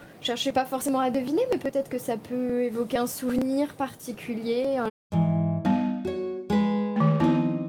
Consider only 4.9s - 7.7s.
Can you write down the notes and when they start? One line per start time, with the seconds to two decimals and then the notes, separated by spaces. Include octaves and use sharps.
5.12 G#2 E3
5.65 G3 B3 D#4
6.05 F#4 C#5
6.50 G#3 B4
6.96 D#3 A3
7.20 F3 B3 C4 D#4 E4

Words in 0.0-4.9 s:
Cherchez pas forcément à deviner, mais peut-être que ça peut évoquer un souvenir particulier, un